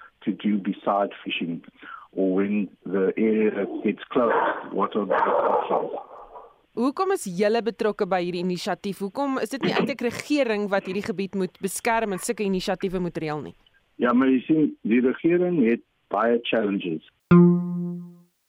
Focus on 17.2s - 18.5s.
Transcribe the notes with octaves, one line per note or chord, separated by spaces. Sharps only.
F3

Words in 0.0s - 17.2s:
to do beside fishing? Or when the area gets closed, what are the options? Hoekom is julle betrokke by hierdie inisiatief? Hoekom is dit nie eintlik regering wat hierdie gebied moet beskerm en sulke inisiatiewe moet reël nie? Ja, maar jy sien, die regering het baie challenges